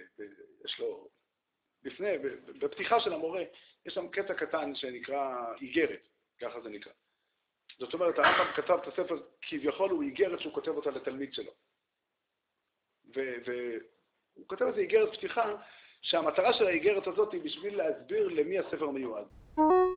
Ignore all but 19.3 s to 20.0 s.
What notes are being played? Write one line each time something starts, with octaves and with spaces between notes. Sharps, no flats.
D#4
F#4